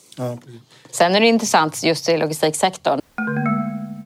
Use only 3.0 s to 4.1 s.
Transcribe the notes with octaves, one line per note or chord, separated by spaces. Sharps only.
A3
D3
A#3
G#3